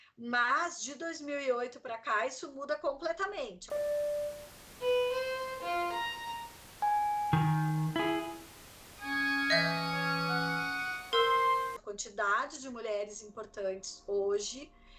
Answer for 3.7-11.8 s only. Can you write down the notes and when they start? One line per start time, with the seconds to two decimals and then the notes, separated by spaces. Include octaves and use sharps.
3.72 D5
4.81 B4
5.12 C5
5.62 F4
5.92 A#5
6.82 G#5
7.33 D#3
7.96 E4 G#4
9.01 C#4 G#5 C#6 D#6
9.50 E3 C#4 D#5 E5 G6
9.93 C#5
10.30 F#5
11.13 A#4 C5 C6 E6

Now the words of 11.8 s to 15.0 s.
A quantidade de mulheres importantes hoje